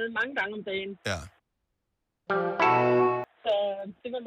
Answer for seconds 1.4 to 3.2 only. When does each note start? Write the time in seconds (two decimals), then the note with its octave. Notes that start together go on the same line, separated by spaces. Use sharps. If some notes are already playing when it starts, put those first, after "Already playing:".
2.30 F3 G3
2.60 B2 E4 F#4 A4